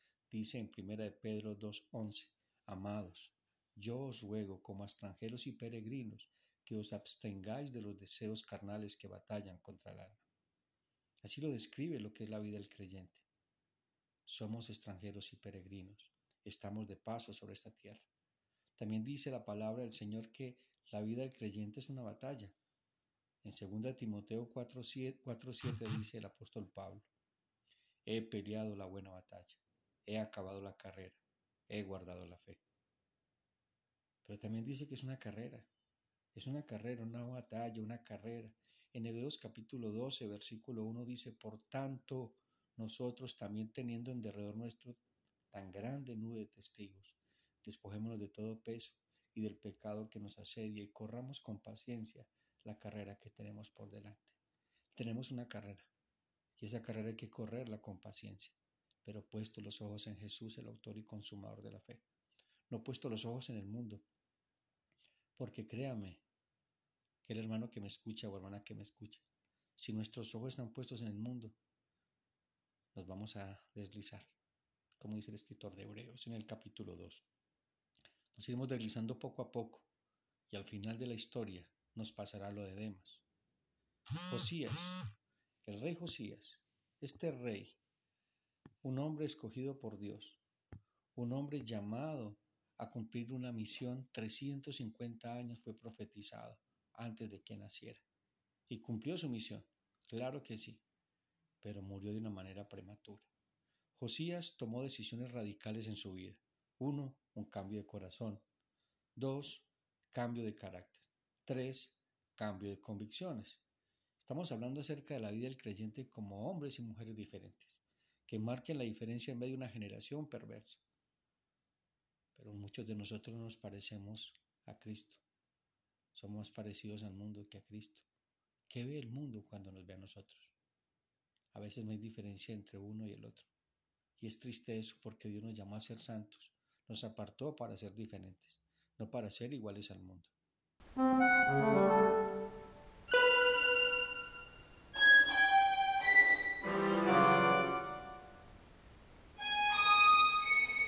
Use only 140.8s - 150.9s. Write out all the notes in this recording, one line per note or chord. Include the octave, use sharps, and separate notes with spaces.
C4
F#5
C#3
A3
G3
A4
B4 F6 F#6
G#6
G5
B6
E3 F3 G3 B5
C#3 F#3 F4 D5 F#5 D6
G#5
D#6
C#7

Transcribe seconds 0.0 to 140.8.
Dice en 1 de Pedro 2.11, Amados, yo os ruego como extranjeros y peregrinos que os abstengáis de los deseos carnales que batallan contra el alma. Así lo describe lo que es la vida del creyente. Somos extranjeros y peregrinos, estamos de paso sobre esta tierra. También dice la palabra del Señor que la vida del creyente es una batalla. En 2 Timoteo 4.7 dice el apóstol Pablo, he peleado la buena batalla, he acabado la carrera, he guardado la fe. Pero también dice que es una carrera, es una carrera, una batalla, una carrera. En Hebreos capítulo 12, versículo 1 dice, por tanto, nosotros también teniendo en derredor nuestro tan grande nube de testigos, despojémonos de todo peso y del pecado que nos asedia y corramos con paciencia la carrera que tenemos por delante. Tenemos una carrera y esa carrera hay que correrla con paciencia, pero puesto los ojos en Jesús, el autor y consumador de la fe. No puesto los ojos en el mundo, porque créame que el hermano que me escucha o hermana que me escucha, si nuestros ojos están puestos en el mundo, nos vamos a deslizar, como dice el escritor de Hebreos en el capítulo 2. Nos iremos deslizando poco a poco y al final de la historia nos pasará lo de Demas. Josías, el rey Josías, este rey, un hombre escogido por Dios, un hombre llamado a cumplir una misión, 350 años fue profetizado antes de que naciera. Y cumplió su misión, claro que sí, pero murió de una manera prematura. Josías tomó decisiones radicales en su vida. Uno, un cambio de corazón. Dos, cambio de carácter. Tres, cambio de convicciones. Estamos hablando acerca de la vida del creyente como hombres y mujeres diferentes, que marquen la diferencia en medio de una generación perversa. Pero muchos de nosotros nos parecemos a Cristo. Somos más parecidos al mundo que a Cristo. ¿Qué ve el mundo cuando nos ve a nosotros? A veces no hay diferencia entre uno y el otro. Y es triste eso porque Dios nos llamó a ser santos, nos apartó para ser diferentes, no para ser iguales al mundo.